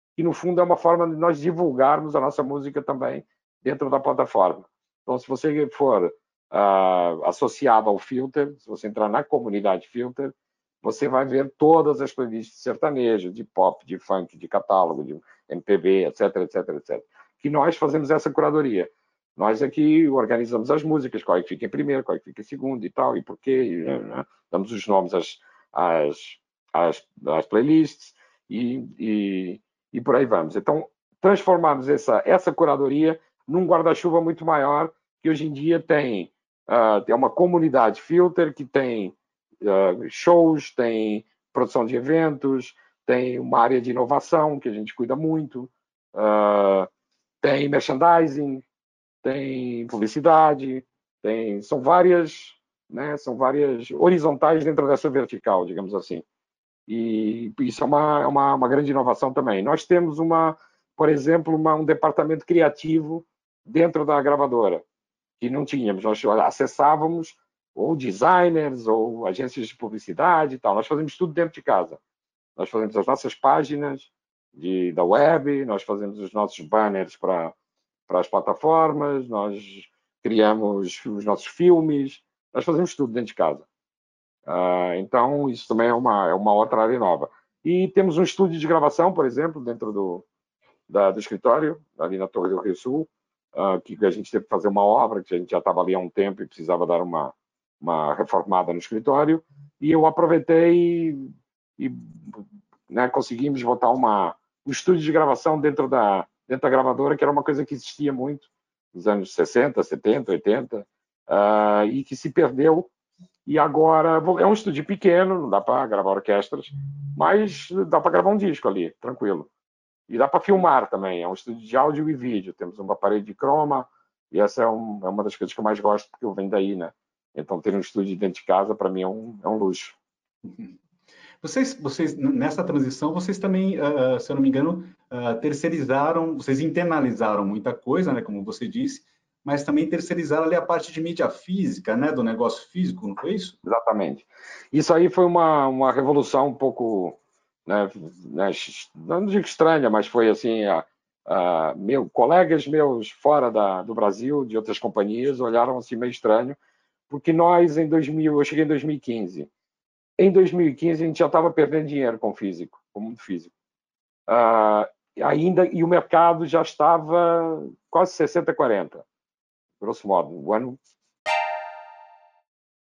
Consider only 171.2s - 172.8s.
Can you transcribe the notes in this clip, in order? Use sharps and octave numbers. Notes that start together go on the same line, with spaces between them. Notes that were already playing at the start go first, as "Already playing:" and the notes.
D#5 F5 G5 A5 A#5